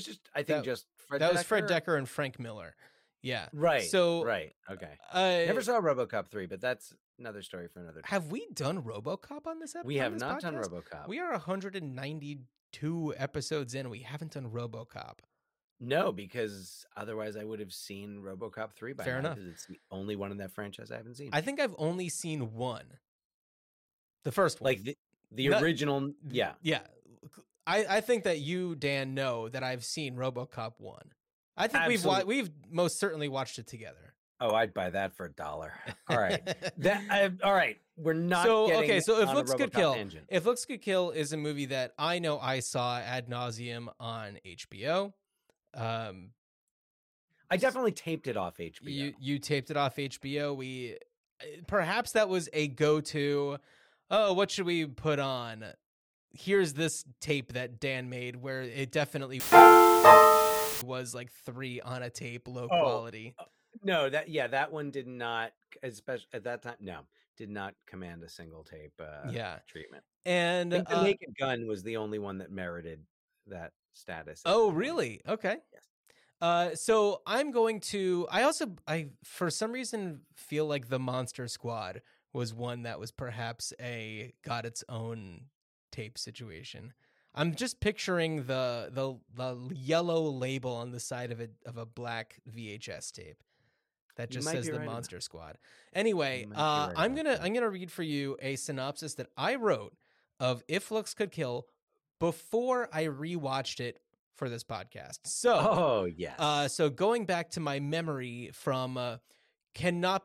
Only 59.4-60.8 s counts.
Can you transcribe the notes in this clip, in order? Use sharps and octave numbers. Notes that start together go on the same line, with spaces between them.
F4 A4 F5 G5
A4 D#5 A5 C6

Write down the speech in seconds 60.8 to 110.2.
was like three on a tape, low Oh, quality. no, that yeah, that one did not, especially at that time. No, did not command a single tape. Uh, Yeah. treatment. And the uh, Naked Gun was the only one that merited that status. Oh, that really? Okay. Yes. Uh, so I'm going to. I also, I for some reason feel like the Monster Squad was one that was perhaps a got its own tape situation. I'm just picturing the the the yellow label on the side of a of a black VHS tape that just says the right about Monster Squad. Anyway, You might be uh, right I'm gonna that. I'm gonna read for you a synopsis that I wrote of If Looks Could Kill before I rewatched it for this podcast. So, Oh yes. uh, so going back to my memory from uh, cannot